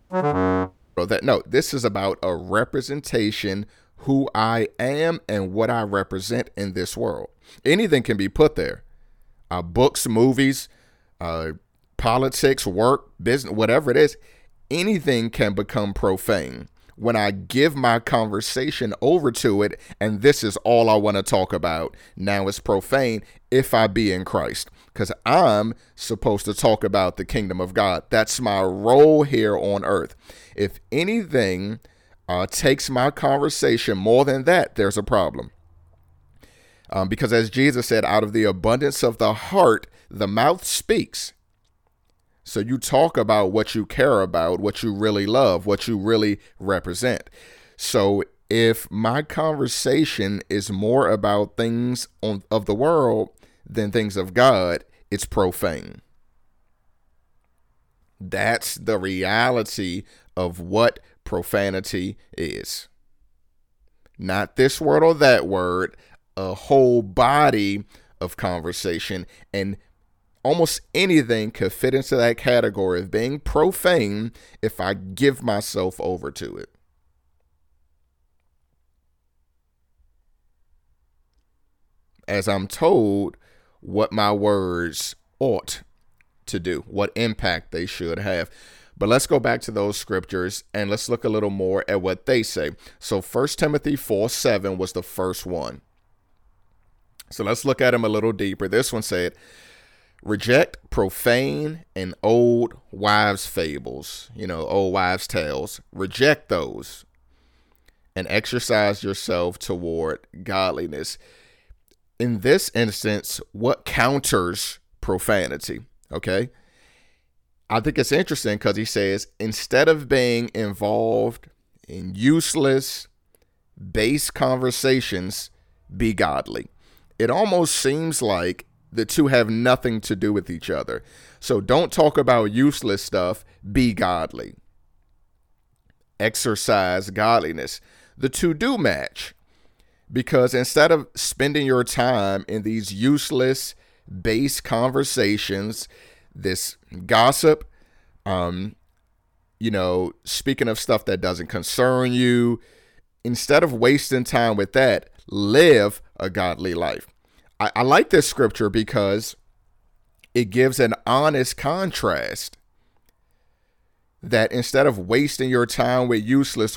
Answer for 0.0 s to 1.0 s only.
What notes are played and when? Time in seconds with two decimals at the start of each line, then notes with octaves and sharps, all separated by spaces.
0.12 F#3
0.22 D3
0.32 F#2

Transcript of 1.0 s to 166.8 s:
or that. No, this is about a representation who I am and what I represent in this world. Anything can be put there. Uh, books, movies, uh, politics, work, business, whatever it is, anything can become profane when I give my conversation over to it, and this is all I want to talk about. Now it's profane if I be in Christ, because I'm supposed to talk about the kingdom of God. That's my role here on earth. If anything uh, takes my conversation more than that, there's a problem. Um, because as Jesus said, out of the abundance of the heart, the mouth speaks. So you talk about what you care about, what you really love, what you really represent. So if my conversation is more about things on, of the world than things of God, it's profane. That's the reality of what profanity is. Not this word or that word, a whole body of conversation. And almost anything could fit into that category of being profane if I give myself over to it. As I'm told what my words ought to do, what impact they should have. But let's go back to those scriptures and let's look a little more at what they say. So 1 Timothy 4 7 was the first one. So let's look at them a little deeper. This one said, Reject profane and old wives' fables, you know, old wives' tales. Reject those and exercise yourself toward godliness. In this instance, what counters profanity? Okay. I think it's interesting because he says instead of being involved in useless, base conversations, be godly. It almost seems like the two have nothing to do with each other. So don't talk about useless stuff, be godly. Exercise godliness. The two do match because instead of spending your time in these useless base conversations, this gossip, um, you know, speaking of stuff that doesn't concern you, instead of wasting time with that, live a godly life. I, I like this scripture because it gives an honest contrast that instead of wasting your time with useless